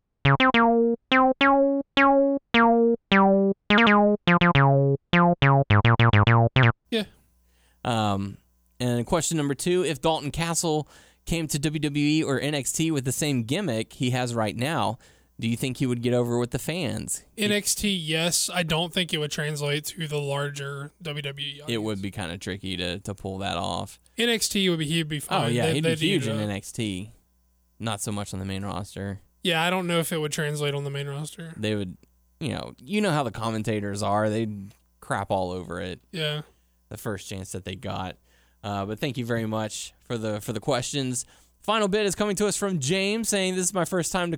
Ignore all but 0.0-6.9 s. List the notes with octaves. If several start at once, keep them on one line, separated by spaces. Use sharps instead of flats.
C#3
C4
A#3
C4
C#4
C#4
A#3
G3
G#3
A#3
G#3
F3
F3
C#3
F3
C#3
G#2
A#2
A#2
G#2
A#2
C3
A#2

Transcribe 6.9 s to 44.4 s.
Yeah. Um, and question number two: If Dalton Castle came to WWE or NXT with the same gimmick he has right now, do you think he would get over with the fans? NXT, yes. I don't think it would translate to the larger WWE. It would be kind of tricky to, to pull that off. NXT would be he'd be fine. Oh yeah, They- he'd be huge in. NXT. Not so much on the main roster. Yeah, I don't know if it would translate on the main roster. They would, you know, you know how the commentators are. They'd crap all over it Yeah. the first chance that they got. Uh, but thank you very much for the for the questions. Final bit is coming to us from James saying, "This is my first time to